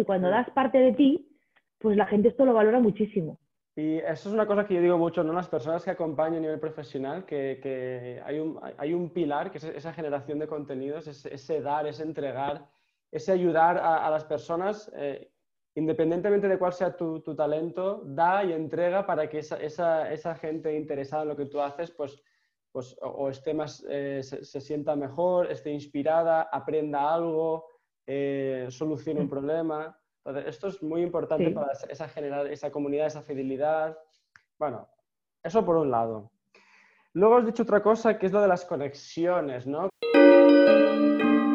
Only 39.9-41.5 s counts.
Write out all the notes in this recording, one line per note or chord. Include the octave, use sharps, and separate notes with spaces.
A#4
D4 F4 A4 C#5
A#4
C#5
A3 D4 A4 D5
A#3 D4 A4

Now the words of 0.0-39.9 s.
Y cuando das parte de ti, pues la gente esto lo valora muchísimo. Y eso es una cosa que yo digo mucho, ¿no? Las personas que acompañan a nivel profesional, que, hay, un, hay, un, pilar, que es esa generación de contenidos, ese, dar, ese entregar, ese ayudar a, las personas, eh, independientemente de cuál sea tu, talento, da y entrega para que esa, gente interesada en lo que tú haces, pues, pues o, esté más, eh, se, sienta mejor, esté inspirada, aprenda algo, eh, solucione un problema esto es muy importante para esa generar esa comunidad, esa fidelidad. Bueno, eso por un lado. Luego has dicho otra cosa que es lo de las conexiones, ¿no?